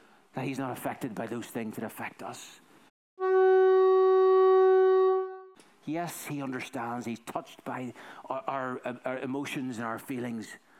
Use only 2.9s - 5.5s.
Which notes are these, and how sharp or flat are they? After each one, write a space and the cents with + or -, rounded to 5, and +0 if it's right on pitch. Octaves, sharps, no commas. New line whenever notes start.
F#4 +35